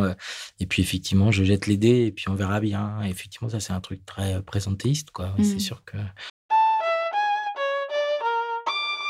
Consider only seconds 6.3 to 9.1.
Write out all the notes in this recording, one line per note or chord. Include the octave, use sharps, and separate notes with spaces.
A5
E5
G#5
C#5
D5
A#4
D6